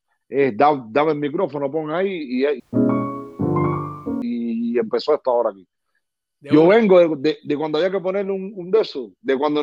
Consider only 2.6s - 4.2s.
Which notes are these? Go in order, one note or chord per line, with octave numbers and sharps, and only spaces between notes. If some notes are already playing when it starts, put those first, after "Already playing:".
B2 G#3 C#4 E4
C#6
G2 D3 F3
C6
C#6
D6
A#3 C#4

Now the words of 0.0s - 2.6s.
Es, da- dame el micrófono, pon ahí